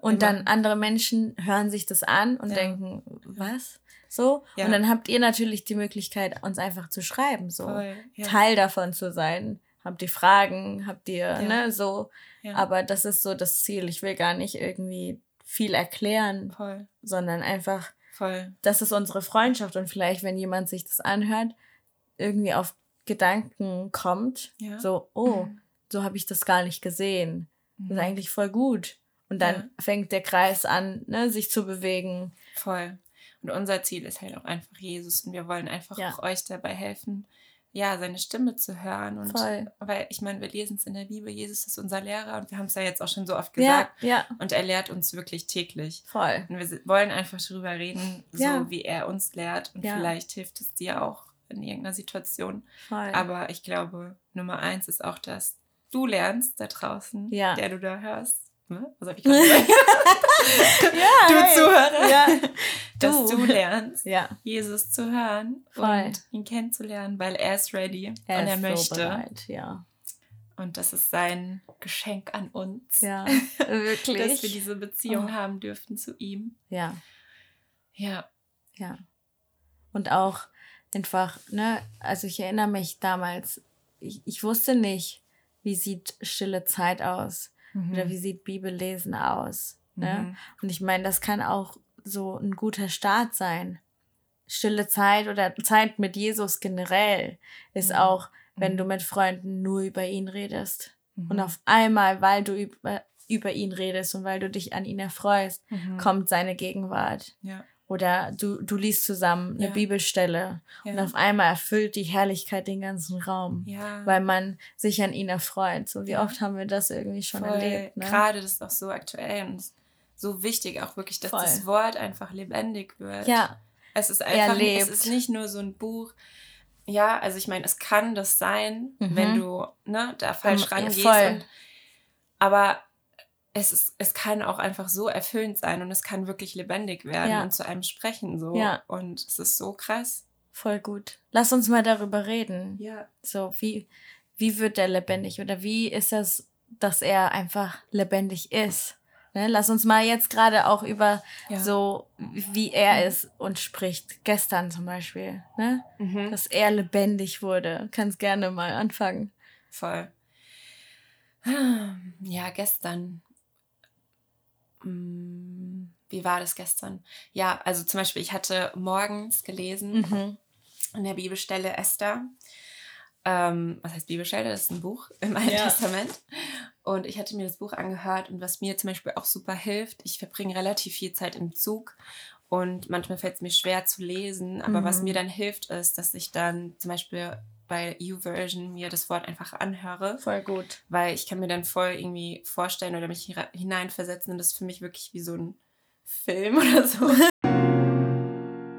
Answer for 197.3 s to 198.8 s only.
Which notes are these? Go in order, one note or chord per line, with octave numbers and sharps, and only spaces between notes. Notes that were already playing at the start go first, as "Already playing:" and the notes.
C3 F3 A#3 C#4 F#4